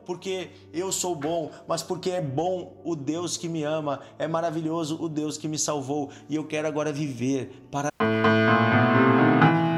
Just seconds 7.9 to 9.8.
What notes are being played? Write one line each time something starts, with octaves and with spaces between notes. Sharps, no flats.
A2
A2
A#2
B2
C3
D#3
E3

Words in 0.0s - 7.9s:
porque eu sou bom, mas porque é bom o Deus que me ama, é maravilhoso o Deus que me salvou e eu quero agora viver para